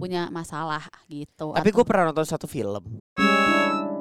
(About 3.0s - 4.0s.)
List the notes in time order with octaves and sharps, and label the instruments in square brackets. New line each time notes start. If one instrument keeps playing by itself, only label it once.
[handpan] G3 G#3 C#4 [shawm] C#5 [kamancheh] E6
[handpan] D4 E4